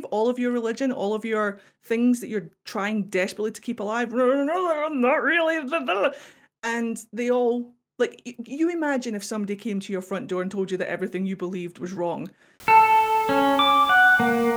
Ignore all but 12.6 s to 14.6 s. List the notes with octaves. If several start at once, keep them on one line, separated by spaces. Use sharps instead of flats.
A4
C#4
D6
F#5
A#3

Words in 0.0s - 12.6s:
all of your religion, all of your things that you're trying desperately to keep alive. No, no, not really. And they all like you imagine if somebody came to your front door and told you that everything you believed was wrong.